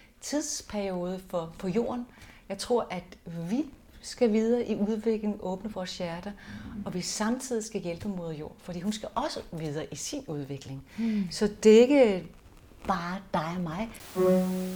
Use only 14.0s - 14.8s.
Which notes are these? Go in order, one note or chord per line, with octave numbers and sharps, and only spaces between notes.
F#3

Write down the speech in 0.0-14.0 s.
tidsperiode for, for jorden. Jeg tror, at vi skal videre i udviklingen, åbne vores hjerter, og vi samtidig skal hjælpe moder jord, fordi hun skal også videre i sin udvikling. Mm. Så det er ikke bare dig og mig.